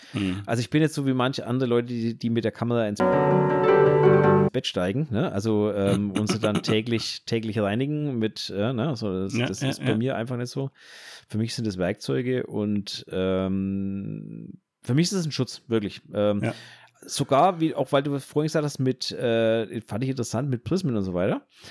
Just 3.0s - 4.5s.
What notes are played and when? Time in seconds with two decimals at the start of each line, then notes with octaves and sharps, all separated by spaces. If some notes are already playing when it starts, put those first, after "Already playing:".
Already playing: F#2 B3 D4
3.12 D3
3.31 F#3
3.50 D3
3.63 D3 G4 A4 B4
3.86 D3
4.03 G2 F#4
4.13 G4
4.23 G2 F#4 A4